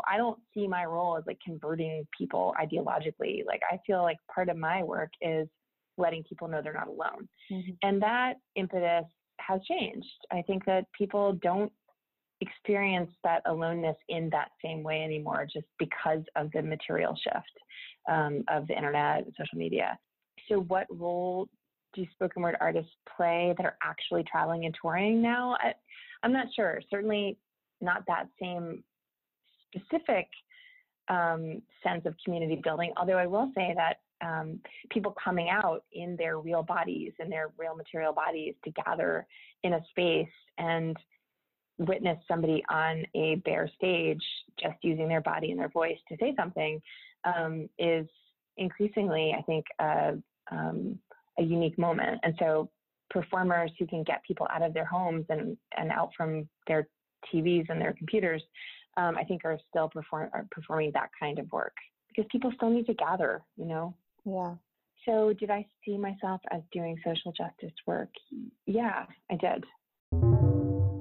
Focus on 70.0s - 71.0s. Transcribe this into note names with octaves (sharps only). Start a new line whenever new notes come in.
E2
A#2
B2
G2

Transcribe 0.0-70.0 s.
I don't see my role as like converting people ideologically. Like I feel like part of my work is letting people know they're not alone. Mm-hmm. And that impetus has changed. I think that people don't experience that aloneness in that same way anymore just because of the material shift um, of the internet and social media. So, what role do spoken word artists play that are actually traveling and touring now? I, I'm not sure. Certainly not that same specific um, sense of community building. Although I will say that um, people coming out in their real bodies, in their real material bodies, to gather in a space and witness somebody on a bare stage just using their body and their voice to say something um, is increasingly, I think, a, um, a unique moment. And so performers who can get people out of their homes and, and out from their TVs and their computers um, I think are still perform are performing that kind of work because people still need to gather, you know. Yeah. So did I see myself as doing social justice work? Yeah, I did.